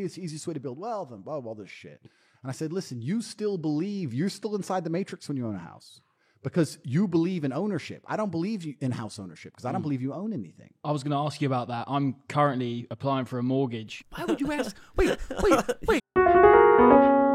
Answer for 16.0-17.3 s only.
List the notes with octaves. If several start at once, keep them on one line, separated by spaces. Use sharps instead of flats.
F#4
F4
F#4
G#4
A#4
B3
C#4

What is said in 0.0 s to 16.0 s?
It's the easiest way to build wealth and blah, blah, all this shit. And I said, Listen, you still believe you're still inside the matrix when you own a house because you believe in ownership. I don't believe in house ownership because I don't mm. believe you own anything. I was going to ask you about that. I'm currently applying for a mortgage. Why would you ask? Wait, wait, wait.